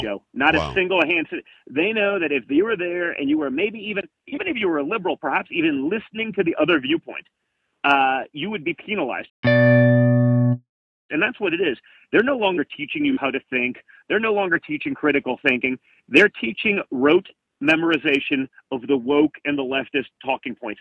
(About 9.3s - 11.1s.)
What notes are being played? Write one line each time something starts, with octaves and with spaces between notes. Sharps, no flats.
B2 D5